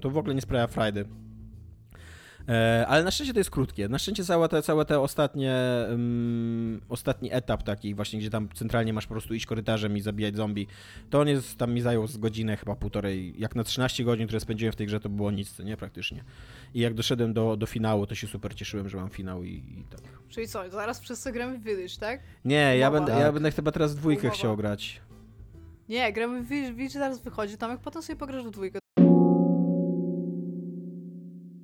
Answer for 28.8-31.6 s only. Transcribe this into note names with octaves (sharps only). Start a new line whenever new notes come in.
F3 F#3 A#3 B3 C#4